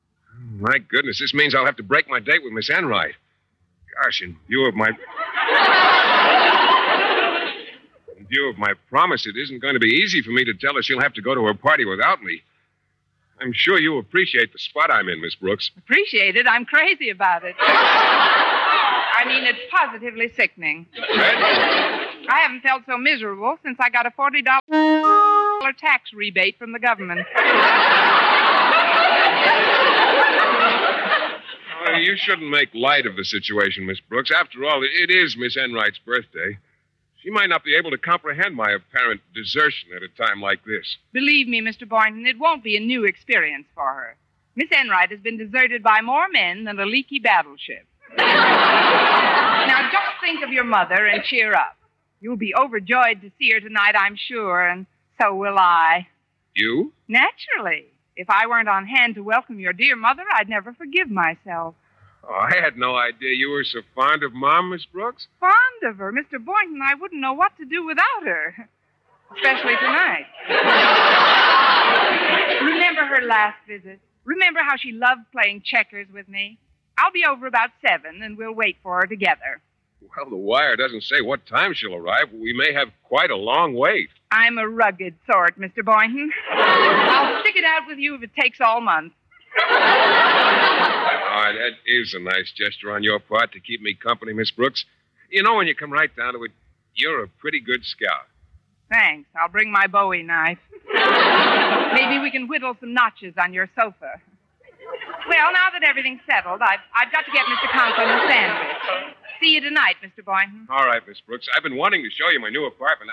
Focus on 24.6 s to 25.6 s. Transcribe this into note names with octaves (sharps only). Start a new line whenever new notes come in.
D#4
G#4 D#6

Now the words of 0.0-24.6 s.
Oh, my goodness, this means I'll have to break my date with Miss Enright. Gosh, in view of my. In view of my promise, it isn't going to be easy for me to tell her she'll have to go to her party without me. I'm sure you appreciate the spot I'm in, Miss Brooks. Appreciate it. I'm crazy about it. I mean, it's positively sickening. Red? I haven't felt so miserable since I got a $40